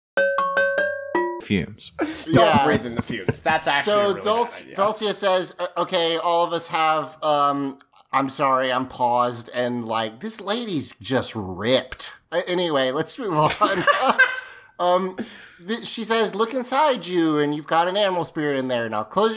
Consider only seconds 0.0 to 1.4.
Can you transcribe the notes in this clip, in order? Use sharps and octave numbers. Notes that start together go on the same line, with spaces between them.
C#5
C#6
C#5
D5
F4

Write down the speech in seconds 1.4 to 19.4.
fumes. Don't yeah. breathe in the fumes. That's actually So really Dulce. Dulcea says, "Uh, "Okay, all of us have. Um, I'm sorry, I'm paused, and like this lady's just ripped. Uh, anyway, let's move on. um, th- she says, "Look inside you, and you've got an animal spirit in there. Now close